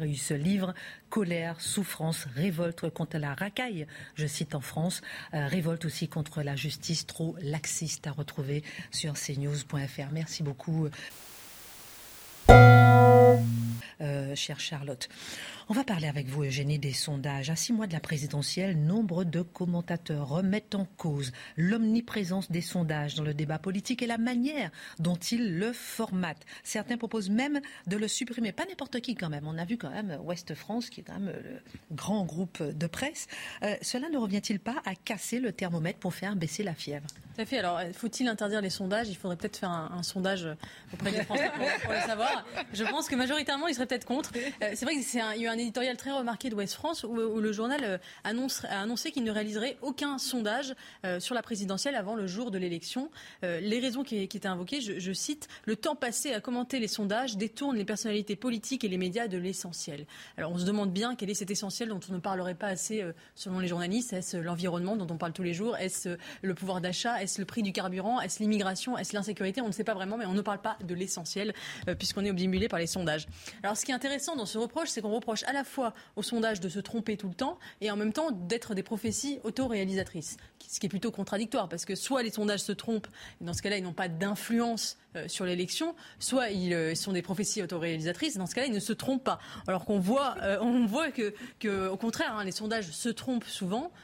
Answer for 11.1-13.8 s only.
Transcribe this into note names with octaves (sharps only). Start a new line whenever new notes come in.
A#2 B3 F5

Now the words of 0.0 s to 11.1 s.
Ils se livrent colère, souffrance, révolte contre la racaille, je cite en France, euh, révolte aussi contre la justice trop laxiste à retrouver sur cnews.fr. Merci beaucoup,